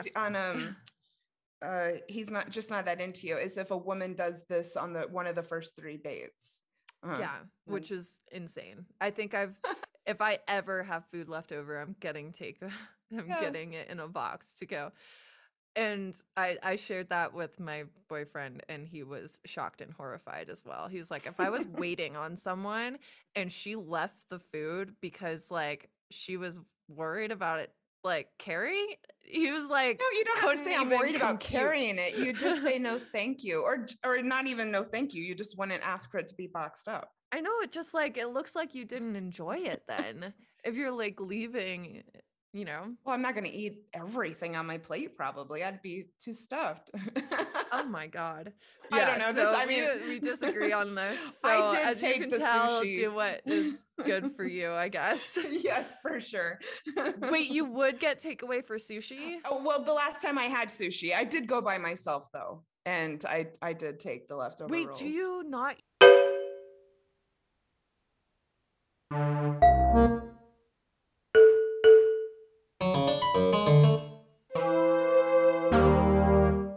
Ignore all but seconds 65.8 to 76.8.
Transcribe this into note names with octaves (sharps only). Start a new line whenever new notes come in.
G4 B4 C#5 F5
D3
C2 F5
A#3
A4
A4
F#3
C#3
D4
B5
F#2
G#3
D3
A3
E3 C5
D#2 G3 A#3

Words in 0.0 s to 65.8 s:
50 on um uh he's not just not that into you is if a woman does this on the one of the first three dates. Uh-huh. Yeah, which is insane. I think I've if I ever have food left over, I'm getting take I'm Yeah. getting it in a box to go. And I I shared that with my boyfriend and he was shocked and horrified as well. He was like if I was waiting on someone and she left the food because like she was worried about it like carrying, he was like No, you don't have to say I'm worried about carrying it. You just say no thank you. Or or not even no thank you. You just wouldn't ask for it to be boxed up. I know it just like it looks like you didn't enjoy it then. if you're like leaving, you know. Well, I'm not gonna eat everything on my plate, probably. I'd be too stuffed. Oh my god. I don't know, this- I mean- we, disagree on this. So I did as you take can the tell, sushi. do what is good for you, I guess. yes, for sure. Wait, you would get takeaway for sushi? Oh, well, the last time I had sushi, I did go by myself though, and I I did take the leftover Wait, rolls. do you not